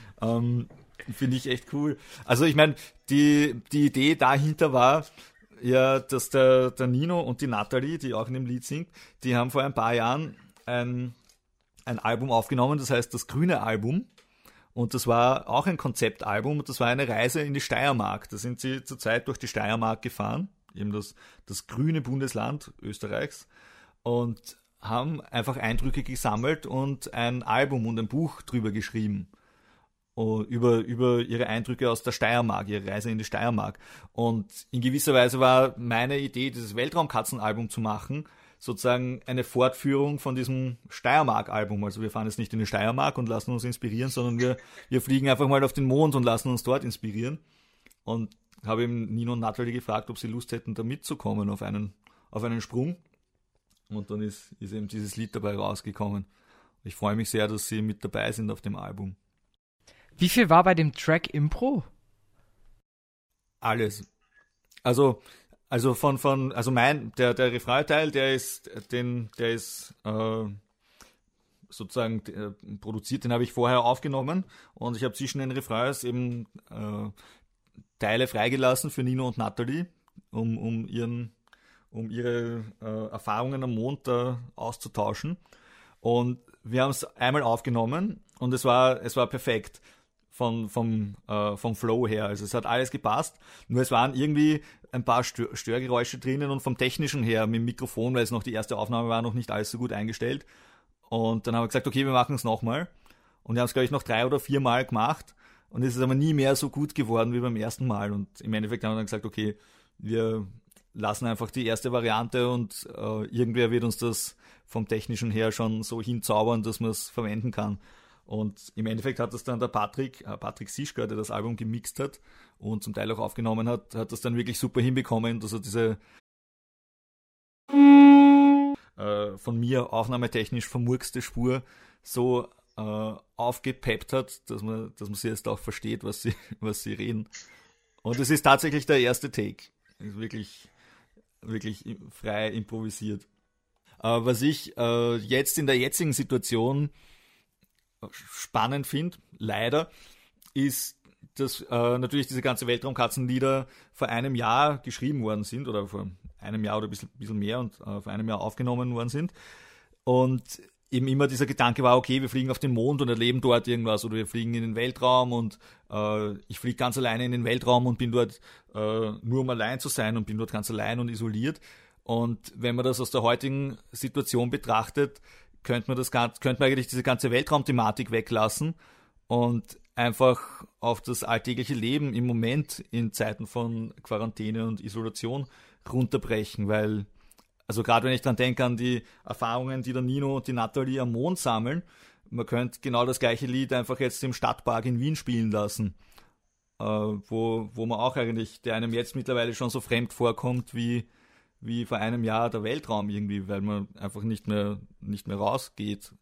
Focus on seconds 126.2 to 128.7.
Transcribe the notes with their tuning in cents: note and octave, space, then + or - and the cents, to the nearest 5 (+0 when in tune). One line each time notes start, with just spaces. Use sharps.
C#4 +30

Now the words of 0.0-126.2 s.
Ähm, Finde ich echt cool. Also ich meine, die, die Idee dahinter war, ja, dass der, der Nino und die Natalie, die auch in dem Lied singt, die haben vor ein paar Jahren ein, ein Album aufgenommen, das heißt das grüne Album. Und das war auch ein Konzeptalbum und das war eine Reise in die Steiermark. Da sind sie zurzeit durch die Steiermark gefahren, eben das, das grüne Bundesland Österreichs, und haben einfach Eindrücke gesammelt und ein Album und ein Buch drüber geschrieben. Über, über ihre Eindrücke aus der Steiermark, ihre Reise in die Steiermark. Und in gewisser Weise war meine Idee, dieses Weltraumkatzenalbum zu machen, sozusagen eine Fortführung von diesem Steiermark-Album. Also wir fahren jetzt nicht in die Steiermark und lassen uns inspirieren, sondern wir, wir fliegen einfach mal auf den Mond und lassen uns dort inspirieren. Und habe eben Nino und Natalie gefragt, ob sie Lust hätten, da mitzukommen auf einen, auf einen Sprung. Und dann ist, ist eben dieses Lied dabei rausgekommen. Ich freue mich sehr, dass sie mit dabei sind auf dem Album. Wie viel war bei dem Track Impro? Alles. Also also von, von, also mein, der, der Refrain-Teil, der ist, den, der ist, äh, sozusagen äh, produziert, den habe ich vorher aufgenommen und ich habe zwischen den Refrains eben äh, Teile freigelassen für Nino und Natalie, um, um ihren, um ihre äh, Erfahrungen am Mond da auszutauschen. Und wir haben es einmal aufgenommen und es war, es war perfekt von, vom, äh, vom Flow her. Also es hat alles gepasst. Nur es waren irgendwie ein paar Stör Störgeräusche drinnen und vom technischen her mit dem Mikrofon, weil es noch die erste Aufnahme war, noch nicht alles so gut eingestellt. Und dann haben wir gesagt, okay, wir machen es nochmal. Und wir haben es, glaube ich, noch drei oder vier Mal gemacht. Und es ist aber nie mehr so gut geworden wie beim ersten Mal. Und im Endeffekt haben wir dann gesagt, okay, wir lassen einfach die erste Variante und äh, irgendwer wird uns das vom technischen her schon so hinzaubern, dass man es verwenden kann. Und im Endeffekt hat das dann der Patrick, äh, Patrick Sischka, der das Album gemixt hat und zum Teil auch aufgenommen hat, hat das dann wirklich super hinbekommen, dass er diese